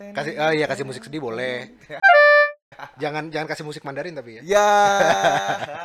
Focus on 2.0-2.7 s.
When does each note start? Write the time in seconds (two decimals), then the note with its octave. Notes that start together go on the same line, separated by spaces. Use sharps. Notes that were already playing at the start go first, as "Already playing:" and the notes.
2.03 G5
2.09 F5
2.14 D5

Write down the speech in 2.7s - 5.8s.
jangan jangan kasih musik Mandarin tapi ya Ya.